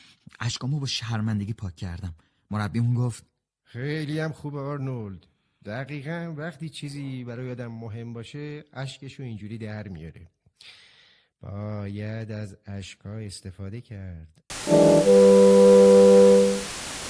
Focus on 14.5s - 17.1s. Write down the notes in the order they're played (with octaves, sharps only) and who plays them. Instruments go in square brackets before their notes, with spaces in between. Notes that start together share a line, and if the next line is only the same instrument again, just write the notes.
[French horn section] D#3 E3 F#3 G#3 D4
G3 B4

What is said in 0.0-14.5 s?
اشکامو با شرمندگی پاک کردم. مربیمون گفت خیلی هم خوبه آرنولد دقیقا وقتی چیزی برای آدم مهم باشه اشکشو اینجوری در میاره. باید از اشکا استفاده کرد.